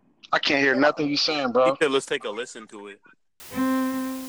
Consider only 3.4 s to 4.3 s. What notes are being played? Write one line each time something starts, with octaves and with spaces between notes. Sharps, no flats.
C4